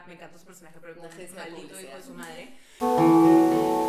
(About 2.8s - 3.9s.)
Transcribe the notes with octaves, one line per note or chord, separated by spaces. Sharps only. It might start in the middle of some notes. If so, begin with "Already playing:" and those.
Already playing: A3 B3
E3
F#3
A3